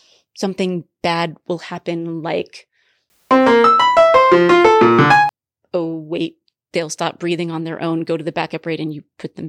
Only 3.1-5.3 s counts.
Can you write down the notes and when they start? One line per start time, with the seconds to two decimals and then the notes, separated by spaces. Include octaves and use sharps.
3.31 C4
3.46 A#3
3.64 E6
3.79 B5
3.97 E5
4.14 C5
4.32 F3
4.49 F4
4.64 A4
4.81 A#2
4.98 D3
5.10 G#5